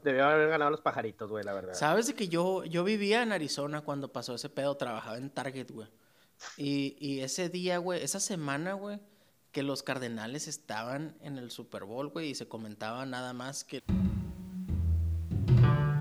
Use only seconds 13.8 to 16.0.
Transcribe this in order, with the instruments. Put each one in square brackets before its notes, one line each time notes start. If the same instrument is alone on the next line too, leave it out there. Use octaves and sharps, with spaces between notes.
[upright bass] F#3
F#3
E2
F#2
B2
E3
D3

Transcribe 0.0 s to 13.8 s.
Debió haber ganado los pajaritos, güey, la verdad. Sabes de que yo, yo vivía en Arizona cuando pasó ese pedo, trabajaba en Target, güey. Y, y ese día, güey, esa semana, güey, que los Cardenales estaban en el Super Bowl, güey, y se comentaba nada más que